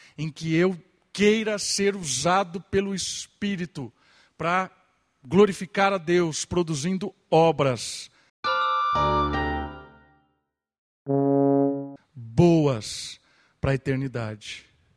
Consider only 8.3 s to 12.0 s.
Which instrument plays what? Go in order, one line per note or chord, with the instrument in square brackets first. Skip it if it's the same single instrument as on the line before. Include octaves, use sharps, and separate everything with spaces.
[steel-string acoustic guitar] C5 A5 [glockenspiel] B5 F6 F#6 [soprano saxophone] D6
[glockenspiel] E6
[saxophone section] D2 [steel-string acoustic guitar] G#4 D5 A#5
[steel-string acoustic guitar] C3 G5 [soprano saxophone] A#5
[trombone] C#3